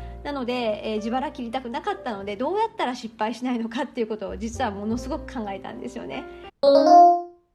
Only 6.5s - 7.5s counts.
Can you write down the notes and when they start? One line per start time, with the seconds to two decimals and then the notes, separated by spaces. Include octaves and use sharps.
6.63 C#4
6.75 D#4
6.86 F4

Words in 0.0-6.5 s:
なので、えー、自腹切りたくなかったのでどうやったら失敗しないのかっていうことを実はものすごく考えたんですよね。